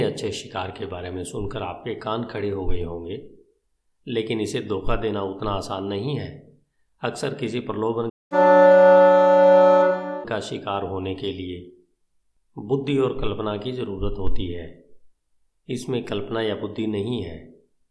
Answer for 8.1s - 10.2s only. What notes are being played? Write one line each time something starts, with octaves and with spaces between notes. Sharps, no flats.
F#3 D4